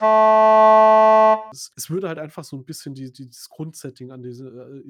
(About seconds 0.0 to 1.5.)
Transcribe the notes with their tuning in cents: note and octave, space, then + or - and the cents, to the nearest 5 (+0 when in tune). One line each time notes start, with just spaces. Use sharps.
A3 -15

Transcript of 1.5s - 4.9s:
Es, es, würde halt einfach so ein bisschen die, die, das Grundsetting an diese, äh,